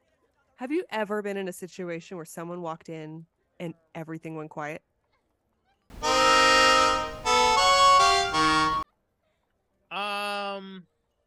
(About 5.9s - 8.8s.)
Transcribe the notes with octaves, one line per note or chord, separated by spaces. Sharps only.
C4 D#4 A#4
B3 A4
C#5 F#5 C#6
G4 F5
D#3 C#6